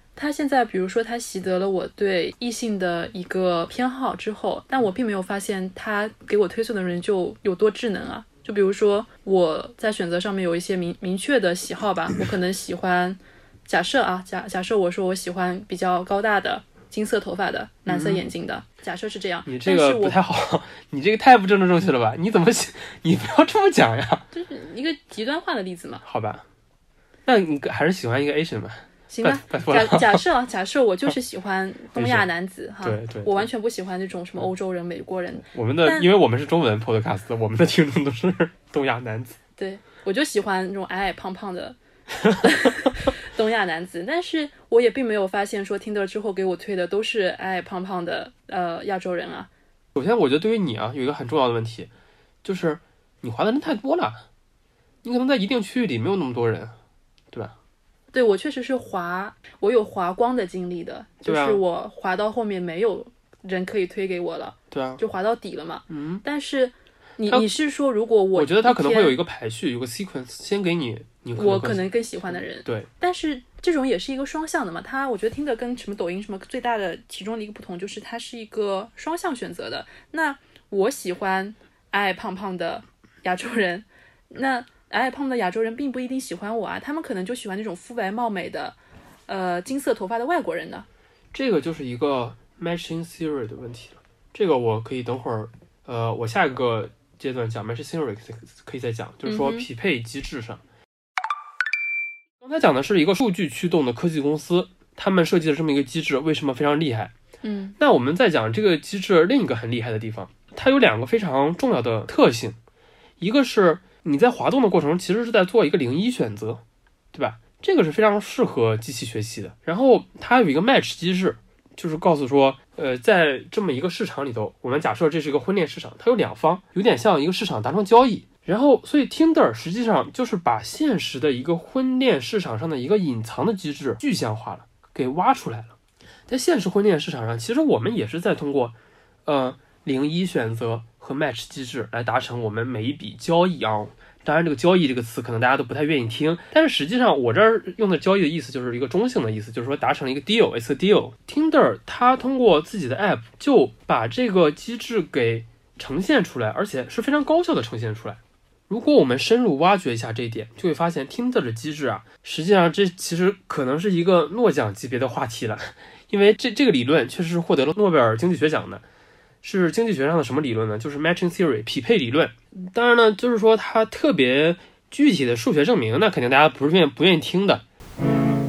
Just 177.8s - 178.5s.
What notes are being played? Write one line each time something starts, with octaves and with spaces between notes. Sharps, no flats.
C#3 E3 A3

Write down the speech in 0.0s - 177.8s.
他现在比如说它习得了我对异性的一个偏好之后，但我并没有发现它给我推送的人就有多智能啊。就比如说我在选择上面有一些明明确的喜好吧，我可能喜欢，假设啊假假设我说我喜欢比较高大的。金色头发的，蓝色眼睛的，假设是这样。你这个不太好， 你这个太不政治正确了吧？你怎么写？你不要这么讲呀？就是一个极端化的例子嘛。好吧，那你还是喜欢一个 Asian 吧？行吧假假设啊，假设我就是喜欢东亚男子 哈，对对我完全不喜欢那种什么欧洲人、美国人，我们的，因为我们是中文 podcast，我们的听众都是 东亚男子。对我就喜欢那种矮矮胖胖的东亚男子，但是我也并没有发现说听得之后给我推的都是矮矮胖胖的呃亚洲人啊。首先，我觉得对于你啊，有一个很重要的问题，就是你滑的人太多了，你可能在一定区域里没有那么多人，对吧？对我确实是滑，我有滑光的经历的，就是我滑到后面没有人可以推给我了，对啊，就滑到底了嘛。嗯，但是 你你是说如果我我觉得他可能会有一个个排序，有个 sequence，先给你，你可我可能更喜欢的人，对，但是这种也是一个双向的嘛。他我觉得听的跟什么抖音什么最大的其中的一个不同就是它是一个双向选择的。那我喜欢矮矮胖胖的亚洲人，那矮矮胖胖的亚洲人并不一定喜欢我啊，他们可能就喜欢那种肤白貌美的，呃，金色头发的外国人呢。这个就是一个 matching theory 的问题了。这个我可以等会儿，呃，我下一个阶段讲 theory 可以可以再讲，就是说匹配机制上。刚才讲的是一个数据驱动的科技公司，他们设计了这么一个机制，为什么非常厉害？嗯那我们再讲这个机制另一个很厉害的地方，它有两个非常重要的特性，一个是你在滑动的过程中其实是在做一个零一选择，对吧？这个是非常适合机器学习的。然后它有一个 match 机制，就是告诉说，呃，在这么一个市场里头，我们假设这是一个婚恋市场，它有两方，有点像一个市场达成交易。然后，所以 Tinder 实际上就是把现实的一个婚恋市场上的一个隐藏的机制具象化了，给挖出来了。在现实婚恋市场上，其实我们也是在通过，呃，零一选择和 match 机制来达成我们每一笔交易啊。当然，这个交易这个词可能大家都不太愿意听，但是实际上我这儿用的交易的意思就是一个中性的意思，就是说达成了一个 deal，it's a deal。Tinder 它通过自己的 app 就把这个机制给 呈现出来，而且是非常高效的呈现出来。如果我们深入挖掘一下这一点，就会发现 Tinder 的机制啊，实际上这其实可能是一个诺奖级别的话题了，因为这这个理论确实是获得了诺贝尔经济学奖的，是经济学上的什么理论呢？就是 matching theory 匹配理论。当然呢，就是说它特别具体的数学证明，那肯定大家不是愿不愿意听的，